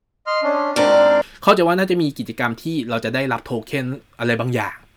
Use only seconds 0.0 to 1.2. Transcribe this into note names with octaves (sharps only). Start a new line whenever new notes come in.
D#5 C6 F6
C#4 D4
G#2 C4 D4 A#4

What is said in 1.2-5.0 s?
เข้าใจว่าน่าจะมีกิจกรรมที่เราจะได้รับโทเค็นอะไรบางอย่าง